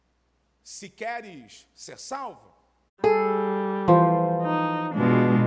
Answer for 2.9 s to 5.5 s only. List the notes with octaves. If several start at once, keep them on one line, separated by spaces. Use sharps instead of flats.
G3 G#4 A4
E3 F3 C5
D#4
B2 G#3 D4 F4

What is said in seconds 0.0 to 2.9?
Se queres ser salvo,